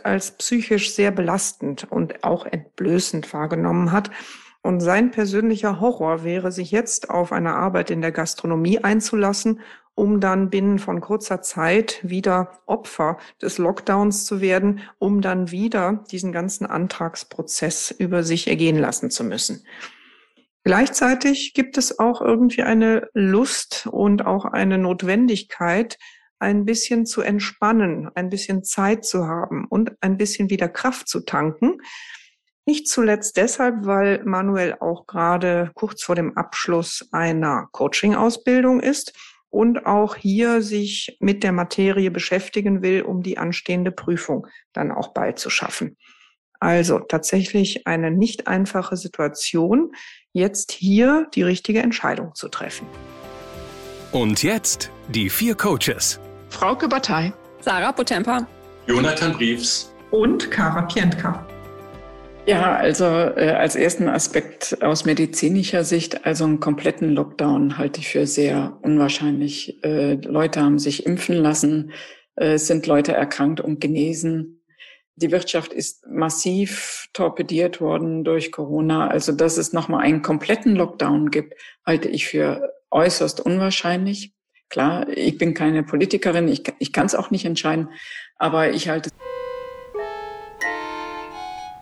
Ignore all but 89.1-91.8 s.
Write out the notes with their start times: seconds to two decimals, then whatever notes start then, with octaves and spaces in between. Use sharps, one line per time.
89.20 B4 C5
89.94 G#4 A4 E5 G#5
90.61 D#4 F4 A4 C5 F5 A#6 B6
91.31 F#5 G#5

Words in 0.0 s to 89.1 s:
als psychisch sehr belastend und auch entblößend wahrgenommen hat, und sein persönlicher Horror wäre, sich jetzt auf eine Arbeit in der Gastronomie einzulassen, um dann binnen von kurzer Zeit wieder Opfer des Lockdowns zu werden, um dann wieder diesen ganzen Antragsprozess über sich ergehen lassen zu müssen. Gleichzeitig gibt es auch irgendwie eine Lust und auch eine Notwendigkeit, ein bisschen zu entspannen, ein bisschen Zeit zu haben und ein bisschen wieder Kraft zu tanken, nicht zuletzt deshalb, weil Manuel auch gerade kurz vor dem Abschluss einer Coaching-Ausbildung ist und auch hier sich mit der Materie beschäftigen will, um die anstehende Prüfung dann auch bald zu schaffen. Also tatsächlich eine nicht einfache Situation, jetzt hier die richtige Entscheidung zu treffen. Und jetzt die vier Coaches. Frauke Batei, Sarah Potempa, Jonathan Briefs und Kara Pientka. Ja, also äh, als ersten Aspekt aus medizinischer Sicht, also einen kompletten Lockdown halte ich für sehr unwahrscheinlich. Äh, Leute haben sich impfen lassen, äh, sind Leute erkrankt und genesen. Die Wirtschaft ist massiv torpediert worden durch Corona. Also, dass es nochmal einen kompletten Lockdown gibt, halte ich für äußerst unwahrscheinlich. Klar, ich bin keine Politikerin, ich, ich kann es auch nicht entscheiden, aber ich halte